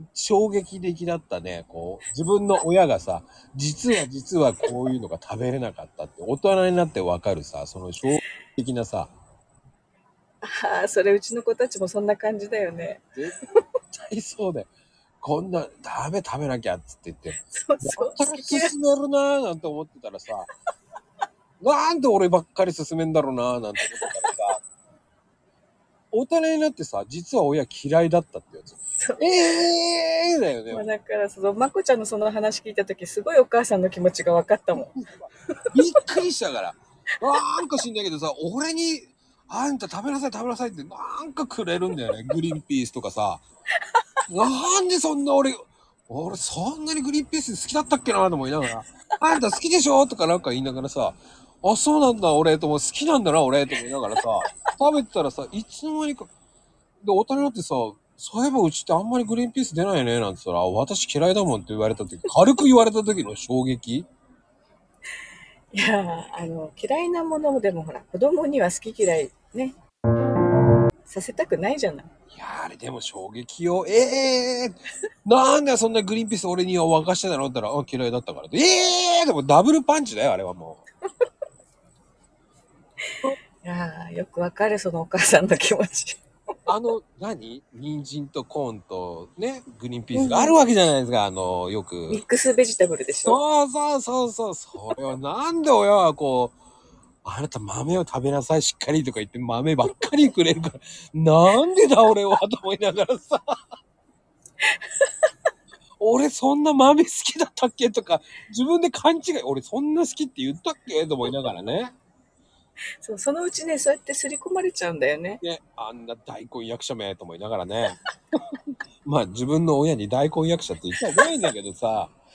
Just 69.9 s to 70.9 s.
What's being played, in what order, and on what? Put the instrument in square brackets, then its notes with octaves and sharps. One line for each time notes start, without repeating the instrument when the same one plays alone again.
[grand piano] A#2
C4
F3
C2
A#2